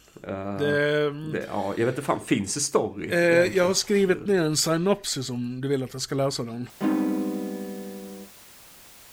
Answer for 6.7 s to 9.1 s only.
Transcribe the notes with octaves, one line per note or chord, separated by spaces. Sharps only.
G3 G#3 B3 C4 D4 D#4